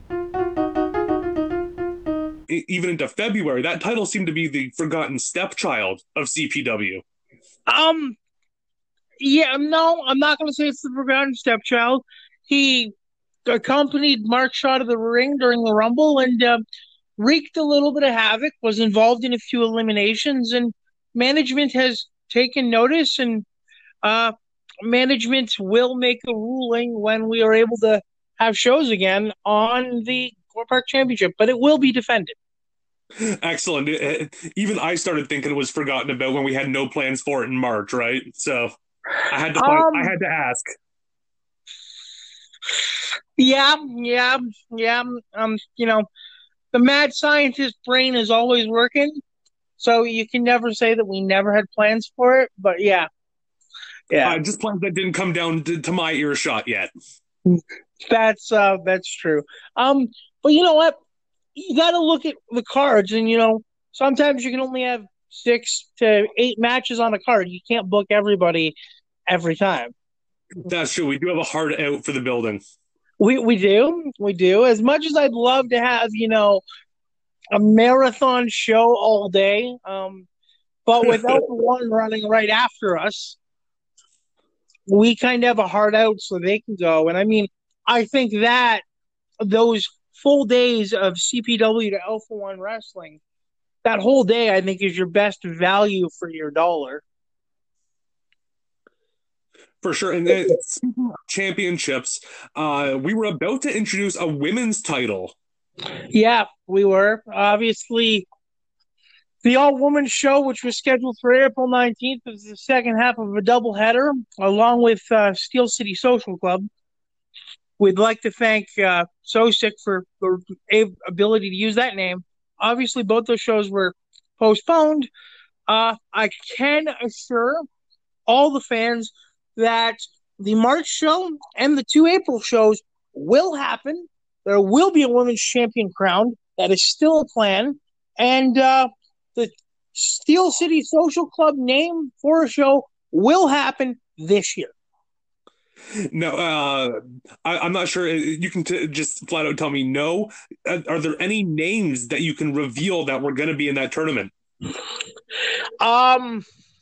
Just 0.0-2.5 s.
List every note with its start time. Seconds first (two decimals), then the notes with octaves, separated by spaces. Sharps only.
0.10 F4
0.34 F#4
0.39 F4
0.57 D#4 F#4
0.75 D#4 F#4
0.94 F4 G#4
1.08 D#4 F#4
1.22 F4
1.36 D#4
1.50 F4
1.78 F4
2.06 D#4